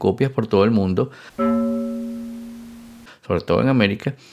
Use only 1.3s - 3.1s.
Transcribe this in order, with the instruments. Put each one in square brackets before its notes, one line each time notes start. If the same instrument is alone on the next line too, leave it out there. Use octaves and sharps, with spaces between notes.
[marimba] A#3 G4 C#5 E6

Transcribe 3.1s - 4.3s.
sobre todo en América,